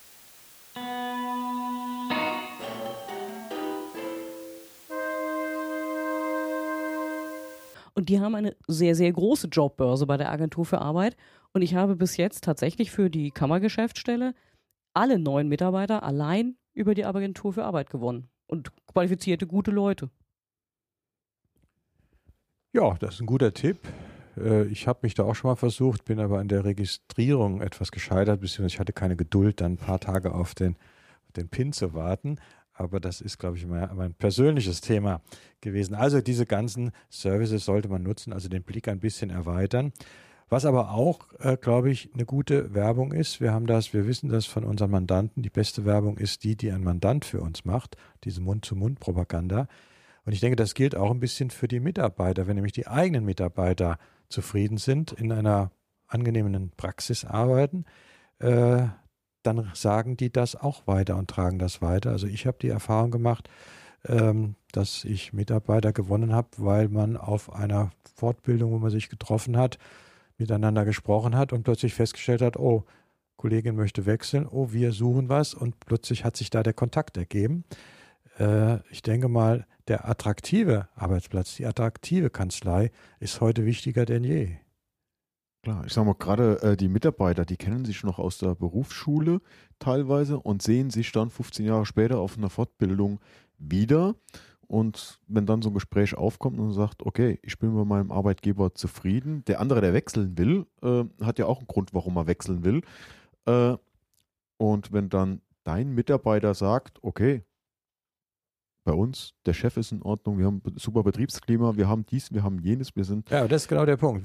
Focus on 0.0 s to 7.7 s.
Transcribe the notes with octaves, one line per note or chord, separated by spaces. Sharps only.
B3
B3 D#4 F4 F#4
B1 A#2 A3 C#5 G5
G5
G#3 G4 F#5 A#5
A3
D#4 F4 G4 B4 G5
E4 A4 C5
D#4 C5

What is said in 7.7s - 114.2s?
Und die haben eine sehr, sehr große Jobbörse bei der Agentur für Arbeit. Und ich habe bis jetzt tatsächlich für die Kammergeschäftsstelle alle neuen Mitarbeiter allein über die Agentur für Arbeit gewonnen. Und qualifizierte, gute Leute. Ja, das ist ein guter Tipp. Äh, Ich habe mich da auch schon mal versucht, bin aber an der Registrierung etwas gescheitert, beziehungsweise ich hatte keine Geduld, dann ein paar Tage auf den, auf den PIN zu warten. Aber das ist, glaube ich, mein, mein persönliches Thema gewesen. Also diese ganzen Services sollte man nutzen, also den Blick ein bisschen erweitern. Was aber auch, äh, glaube ich, eine gute Werbung ist, wir haben das, wir wissen das von unseren Mandanten, die beste Werbung ist die, die ein Mandant für uns macht, diese Mund-zu-Mund-Propaganda. Und ich denke, das gilt auch ein bisschen für die Mitarbeiter. Wenn nämlich die eigenen Mitarbeiter zufrieden sind, in einer angenehmen Praxis arbeiten, äh, dann sagen die das auch weiter und tragen das weiter. Also ich habe die Erfahrung gemacht, ähm, dass ich Mitarbeiter gewonnen habe, weil man auf einer Fortbildung, wo man sich getroffen hat, miteinander gesprochen hat und plötzlich festgestellt hat, oh, Kollegin möchte wechseln, oh, wir suchen was und plötzlich hat sich da der Kontakt ergeben. Äh, ich denke mal, der attraktive Arbeitsplatz, die attraktive Kanzlei ist heute wichtiger denn je. Klar, ich sag mal, gerade äh, die Mitarbeiter, die kennen sich noch aus der Berufsschule teilweise und sehen sich dann 15 Jahre später auf einer Fortbildung wieder. Und wenn dann so ein Gespräch aufkommt und sagt, okay, ich bin bei meinem Arbeitgeber zufrieden, der andere, der wechseln will, äh, hat ja auch einen Grund, warum er wechseln will. Äh, und wenn dann dein Mitarbeiter sagt, okay, bei uns, der Chef ist in Ordnung, wir haben super Betriebsklima, wir haben dies, wir haben jenes, wir sind Ja, das ist genau der Punkt.